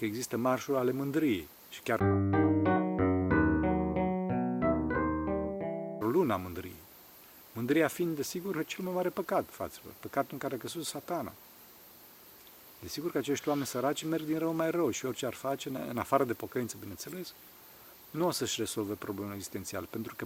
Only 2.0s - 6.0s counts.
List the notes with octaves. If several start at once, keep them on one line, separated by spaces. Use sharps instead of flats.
G2 G4
D#3 G4
F#3 F#4
F#2
D#2 B4
F#3
F#3
B2
D#2 E5
B4
D#2 C5
G3
E3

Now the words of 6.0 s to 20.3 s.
o luna mândriei. Mândria fiind, desigur, cel mai mare păcat, faților, păcatul în care a căzut satana. Desigur că acești oameni săraci merg din rău mai rău și orice ar face, în afară de pocăință, bineînțeles, nu o să-și rezolve problema existențială, pentru că